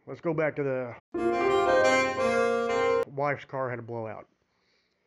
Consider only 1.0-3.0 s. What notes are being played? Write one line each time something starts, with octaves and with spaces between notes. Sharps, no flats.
A#3 F4
C4
G4
F4
D#4 C5
C4
A#3 C5
C4 A#4